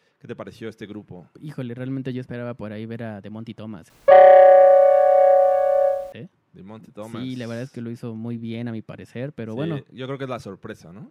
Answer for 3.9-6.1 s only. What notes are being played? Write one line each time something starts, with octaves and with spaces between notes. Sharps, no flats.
C#5 D5 F#5